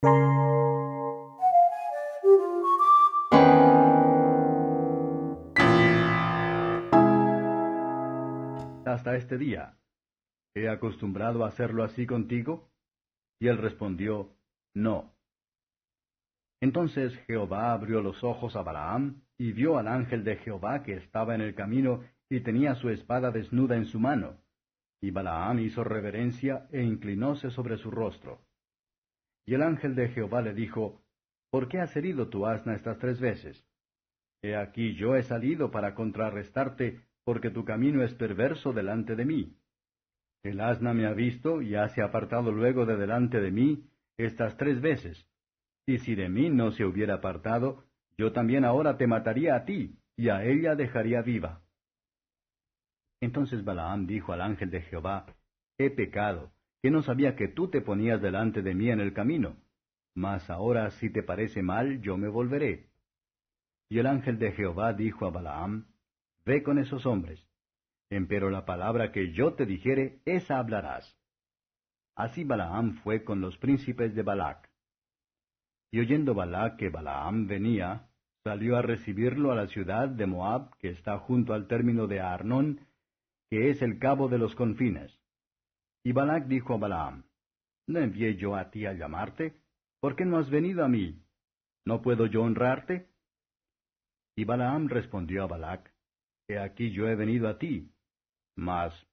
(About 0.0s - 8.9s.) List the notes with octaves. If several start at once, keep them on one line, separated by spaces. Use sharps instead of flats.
C#3 A#4 D5 G#5 A#5 C6
F#5
F5
G#5
D5
G4
F4
C#6
D6
E2 D#3 C4 C#4 B4
A1 A#2 B6
C3 G#3 E4 G#5 E6